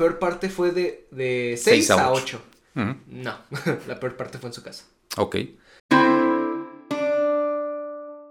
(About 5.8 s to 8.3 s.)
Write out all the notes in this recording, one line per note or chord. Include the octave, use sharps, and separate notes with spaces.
D3 C4 E4 C5
D4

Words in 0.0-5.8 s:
peor parte fue de, de 6 a 8. No, la peor parte fue en su casa. Ok.